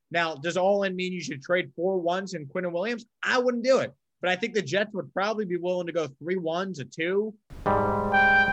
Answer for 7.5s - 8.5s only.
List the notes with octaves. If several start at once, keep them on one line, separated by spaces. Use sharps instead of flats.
G#2 G3
G5